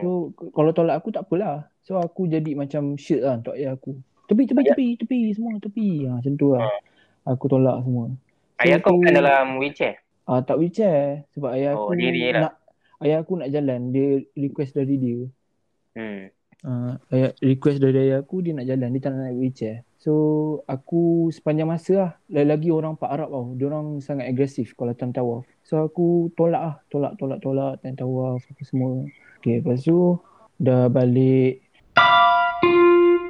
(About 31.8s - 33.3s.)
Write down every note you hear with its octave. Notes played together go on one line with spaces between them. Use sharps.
F5 B5 D6
F4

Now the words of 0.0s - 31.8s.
So kalau tolak aku tak apalah. So aku jadi macam shield lah untuk ayah aku. Tepi tepi tepi tepi semua tepi. Ha, macam tu lah. Aku tolak semua. So, Ayah kau aku- bukan dalam wheelchair? Ah tak wheelchair sebab ayah Oh, aku diri lah. nak ayah aku nak jalan dia request dari dia. Hmm. Uh, ayah, request dari ayah aku dia nak jalan dia tak nak naik wheelchair. So aku sepanjang masa lah lagi orang Pak Arab tau. Dia orang sangat agresif kalau time tawaf. So aku tolak lah, tolak tolak tolak time tawaf apa semua. Okay lepas tu dah balik